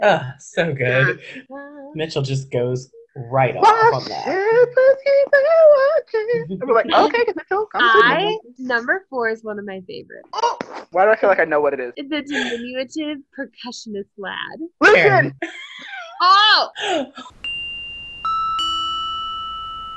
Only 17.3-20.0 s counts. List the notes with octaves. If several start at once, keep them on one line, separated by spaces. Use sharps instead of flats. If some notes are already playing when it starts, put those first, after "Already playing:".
F7
E6
F#7